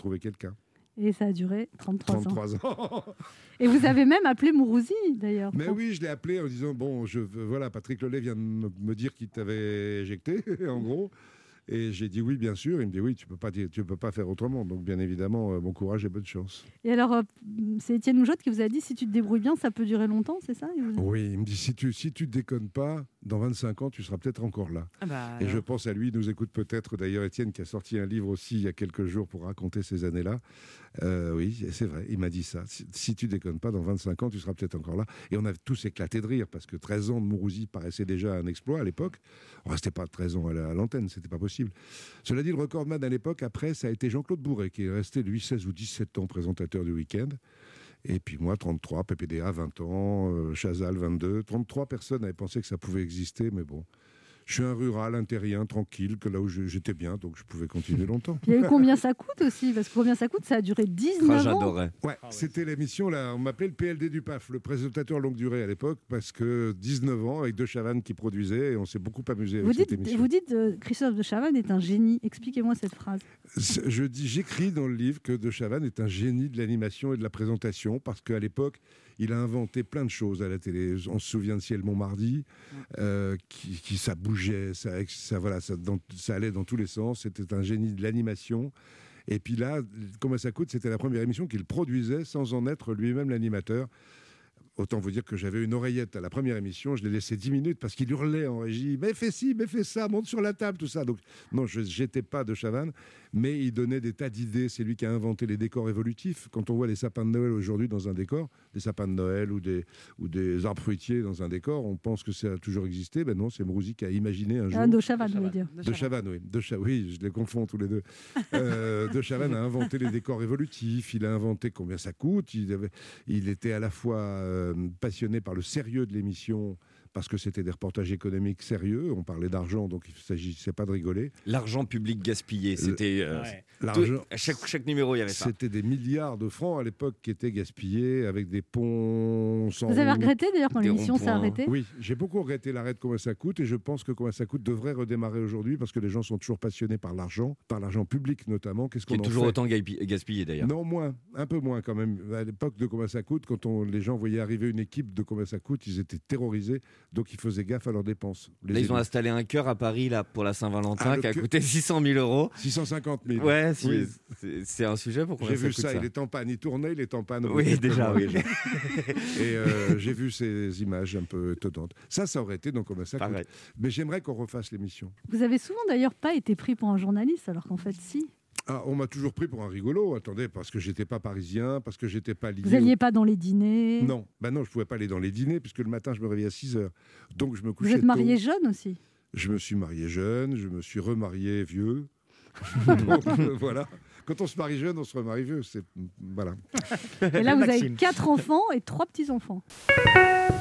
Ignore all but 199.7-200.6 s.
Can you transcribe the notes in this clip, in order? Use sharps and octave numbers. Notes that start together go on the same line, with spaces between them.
C#5
B4
A#5
F#4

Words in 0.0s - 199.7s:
trouver quelqu'un. Et ça a duré 33, ans. 33 ans. Et vous avez même appelé Mourouzi, d'ailleurs. Mais oui, je l'ai appelé en disant bon, je voilà, Patrick Lelay vient de me, me dire qu'il t'avait éjecté, en gros. Et j'ai dit oui, bien sûr. Il me dit oui, tu peux pas dire, tu peux pas faire autrement. Donc bien évidemment, euh, bon courage et bonne chance. Et alors, euh, c'est Étienne Moujotte qui vous a dit si tu te débrouilles bien, ça peut durer longtemps, c'est ça? Vous- Oui, il me dit si tu si tu déconnes pas, dans 25 ans, tu seras peut-être encore là. Ah bah, et je pense à lui, il nous écoute peut-être d'ailleurs Étienne qui a sorti un livre aussi il y a quelques jours pour raconter ces années-là. Euh, oui, c'est vrai, il m'a dit ça. Si, si tu déconnes pas, dans 25 ans, tu seras peut-être encore là. Et on a tous éclaté de rire parce que 13 ans de Mourouzi paraissait déjà un exploit à l'époque. On restait pas 13 ans à l'antenne, c'était pas possible. Cela dit, le recordman à l'époque, après, ça a été Jean-Claude Bourret qui est resté, lui, 16 ou 17 ans présentateur du week-end. Et puis moi, 33, PPDA, 20 ans, euh, Chazal, 22. 33 personnes avaient pensé que ça pouvait exister, mais bon. Je suis un rural, un terrien, tranquille, que là où j'étais bien, donc je pouvais continuer longtemps. Il y a eu combien ça coûte aussi Parce que combien ça coûte, ça a duré 19 ans. Ouais, c'était l'émission, là, on m'appelait le PLD du PAF, le présentateur longue durée à l'époque, parce que 19 ans, avec De Chavannes qui produisait, et on s'est beaucoup amusé avec Vous cette dites, émission. vous dites euh, Christophe de Chavannes est un génie. Expliquez-moi cette phrase. Je dis, j'écris dans le livre que De Chavannes est un génie de l'animation et de la présentation parce qu'à l'époque, il a inventé plein de choses à la télé. On se souvient de Ciel Montmardi, euh, qui, qui- ça bougeait, ça, ça, voilà, ça, dans- ça allait dans tous les sens. C'était un génie de l'animation. Et puis là, comment ça coûte? C'était la première émission qu'il produisait sans en être lui-même l'animateur. Autant vous dire que j'avais une oreillette à la première émission, je l'ai laissé 10 minutes parce qu'il hurlait en régie Mais fais ci, mais fais ça, monte sur la table, tout ça. Donc, non, je n'étais pas de Chavannes, mais il donnait des tas d'idées. C'est lui qui a inventé les décors évolutifs. Quand on voit les sapins de Noël aujourd'hui dans un décor, des sapins de Noël ou des, ou des arbres fruitiers dans un décor, on pense que ça a toujours existé. Ben non, c'est Mourouzi qui a imaginé un jour. Ah, de Chavannes, vous voulez dire. De Chavannes, oui. De Cha- oui, je les confonds tous les deux. Euh, de Chavannes a inventé les décors évolutifs. Il a inventé combien ça coûte. Il, avait- il était à la fois euh, passionné par le sérieux de l'émission parce que c'était des reportages économiques sérieux. On parlait d'argent, donc il ne s'agissait pas de rigoler. L'argent public gaspillé, c'était. euh, Ouais. chaque, chaque numéro, il y avait ça. C'était des milliards de francs à l'époque qui étaient gaspillés avec des ponts sans. Vous avez route. regretté, d'ailleurs, quand l'émission s'est arrêtée Oui, j'ai beaucoup regretté l'arrêt de Combien ça coûte et je pense que Combien ça coûte devrait redémarrer aujourd'hui parce que les gens sont toujours passionnés par l'argent, par l'argent public notamment. Qu'est-ce Qui qu'on est en toujours fait autant gaspillé d'ailleurs. Non, moins, un peu moins quand même. À l'époque de Combien ça coûte, quand on, les gens voyaient arriver une équipe de Combien ça coûte, ils étaient terrorisés, donc ils faisaient gaffe à leurs dépenses. Les Là, ils ont installé un cœur à Paris là, pour la Saint-Valentin Ah, qui a coûté 600 000 euros. 650 000. Ouais, Oui. c'est- un sujet pour J'ai vu coûte ça, il est en panne, il tournait, il est en panne. Oui, déjà, oui. Et euh, j'ai vu ces images un peu étonnantes. Ça, ça aurait été donc Combien ça coûte. Mais j'aimerais qu'on refasse l'émission. Vous avez souvent d'ailleurs pas été pris pour un journaliste, alors qu'en fait, si. Ah, on m'a toujours pris pour un rigolo, attendez, parce que j'étais pas parisien, parce que j'étais pas lié. Vous au- alliez pas dans les dîners? Non, ben non, je pouvais pas aller dans les dîners, puisque le matin, je me réveillais à 6 heures. Donc, je me Vous couchais êtes marié tôt. jeune aussi? Je me suis marié jeune, je me suis remarié vieux. Donc, euh, voilà. Quand on se marie jeune, on se remarie vieux. C'est voilà. Et là, vous avez quatre enfants et trois petits-enfants.